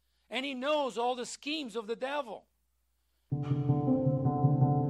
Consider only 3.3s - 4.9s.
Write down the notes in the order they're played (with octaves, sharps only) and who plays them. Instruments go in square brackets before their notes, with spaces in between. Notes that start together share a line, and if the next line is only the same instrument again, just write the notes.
[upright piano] D3
D3
D3
C4
D3
D3
D3
D3